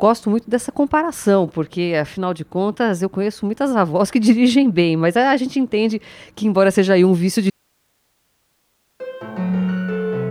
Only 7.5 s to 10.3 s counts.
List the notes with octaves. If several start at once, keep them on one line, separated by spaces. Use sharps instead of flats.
C5
A2
F#3
A#4
F#6
A4
C3